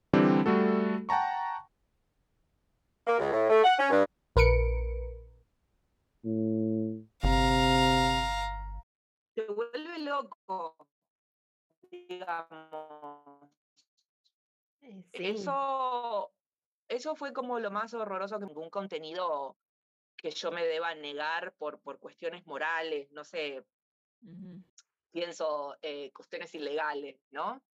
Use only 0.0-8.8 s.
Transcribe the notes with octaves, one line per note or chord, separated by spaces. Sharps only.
D3 E3 G3 C4 D4 G4
G3 A3 F#4 A4
F#5 G5 A5 A#5 C#6
A#3
C#2
A2
A3
F#5
C#4
G2
A#1 A#4 B4 C#7 D7
A2
G1 C3 F5 A#5